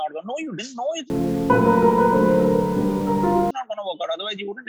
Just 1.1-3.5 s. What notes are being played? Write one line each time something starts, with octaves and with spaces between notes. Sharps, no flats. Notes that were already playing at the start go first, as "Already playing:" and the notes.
Already playing: C#3 F3 A3
A#2 F#3 A3 B4
A#4
A#4
B4
D3 F#3 A3 C5
A#4
B4
D3 G3
A#4
F4